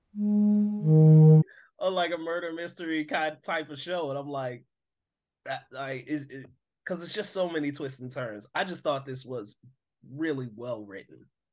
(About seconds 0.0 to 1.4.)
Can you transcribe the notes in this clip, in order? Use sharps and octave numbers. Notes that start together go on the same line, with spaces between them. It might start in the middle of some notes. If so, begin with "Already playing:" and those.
G#3
D#3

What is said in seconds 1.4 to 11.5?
of like a murder mystery kind type of show. And i'm like like is because it's just so many twists and turns. I just thought this was really well written.